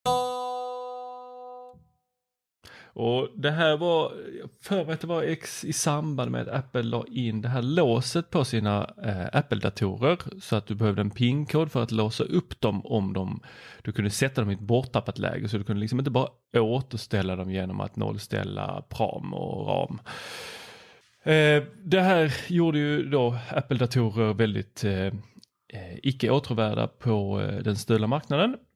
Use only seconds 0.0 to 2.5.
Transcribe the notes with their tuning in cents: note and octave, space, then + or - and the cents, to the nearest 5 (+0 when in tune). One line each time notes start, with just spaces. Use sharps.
B3 +15